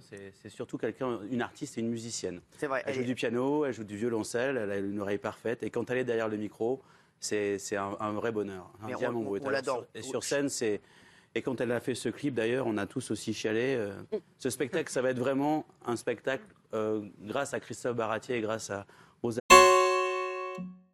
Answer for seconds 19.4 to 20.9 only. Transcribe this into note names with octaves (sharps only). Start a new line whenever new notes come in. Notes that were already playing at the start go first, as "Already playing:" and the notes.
F#4 C#5 A5 C6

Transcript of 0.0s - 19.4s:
c'est surtout quelqu'un, une artiste et une musicienne. C'est vrai. Elle elle joue est- du piano, elle joue du violoncelle, elle a une oreille parfaite et quand elle est derrière le micro, c'est un, un vrai bonheur, un on- diamant on- on l'adore. Et sur scène, c'est et quand elle a fait ce clip, d'ailleurs, on a tous aussi chialé. euh, ce spectacle, ça va être vraiment un spectacle, euh, grâce à Christophe Baratier et grâce à- aux